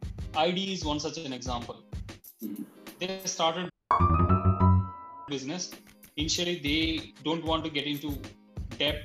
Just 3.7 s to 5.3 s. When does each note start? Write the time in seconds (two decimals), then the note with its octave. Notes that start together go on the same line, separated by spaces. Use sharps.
3.91 C#6
4.00 F2 D6
4.10 E2
4.14 D#6
4.19 F2
4.29 F#2 E6
4.45 F#2
4.60 F#2 B5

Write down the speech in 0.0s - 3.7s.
id is one such an example. They started